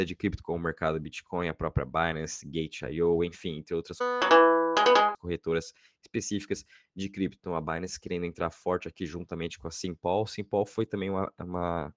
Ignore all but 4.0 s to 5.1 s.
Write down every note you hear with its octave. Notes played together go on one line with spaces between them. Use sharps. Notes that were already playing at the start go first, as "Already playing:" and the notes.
Already playing: B3
F#3
E3
G#3
B3
G#3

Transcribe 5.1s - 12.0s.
corretoras específicas de cripto. A Binance querendo entrar forte aqui juntamente com a Simpol. Simpol foi também uma, uma